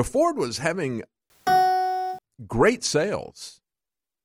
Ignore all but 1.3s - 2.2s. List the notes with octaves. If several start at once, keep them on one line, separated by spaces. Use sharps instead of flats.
F#4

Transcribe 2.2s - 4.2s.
great sales,